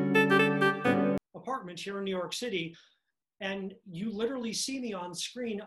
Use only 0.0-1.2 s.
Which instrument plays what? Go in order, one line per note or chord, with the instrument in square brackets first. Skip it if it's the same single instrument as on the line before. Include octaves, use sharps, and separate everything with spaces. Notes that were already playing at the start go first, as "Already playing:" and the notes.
Already playing: [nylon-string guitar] D3 G3 C#4 F#4
[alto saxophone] A4
G4
A4
G4
[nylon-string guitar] D3 G3 C#4 F#4 [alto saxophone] B3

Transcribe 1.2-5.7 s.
apartment here in New York City and you literally see me on screen.